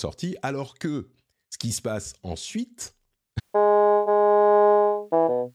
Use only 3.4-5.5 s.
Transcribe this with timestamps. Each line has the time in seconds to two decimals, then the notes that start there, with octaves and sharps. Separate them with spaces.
3.55 G#3
4.07 G#3
5.12 E3
5.29 B2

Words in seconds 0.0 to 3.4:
sortie, alors que ce qui se passe ensuite,